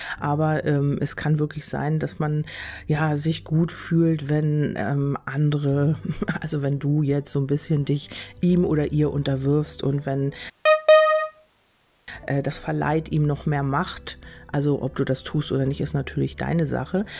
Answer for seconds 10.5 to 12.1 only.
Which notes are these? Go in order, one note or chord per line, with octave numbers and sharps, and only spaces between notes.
D#5
D#5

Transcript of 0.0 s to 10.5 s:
aber ähm, es kann wirklich sein, dass man ja sich gut fühlt, wenn ähm, andere, also wenn du jetzt so ein bisschen dich ihm oder ihr unterwirfst und wenn